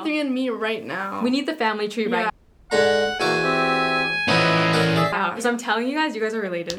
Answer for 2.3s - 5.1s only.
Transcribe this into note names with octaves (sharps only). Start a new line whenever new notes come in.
G#2 D3 F#5 A#5
E2 A#3 F#4 G#5 D6 E6
C4 G4 E5
E3 F3 B3 C#4 B4 D#5 E5
A#4 D5 F#5
G#4 D5 E5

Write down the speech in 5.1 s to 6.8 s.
now because I'm telling you guys, you guys are related.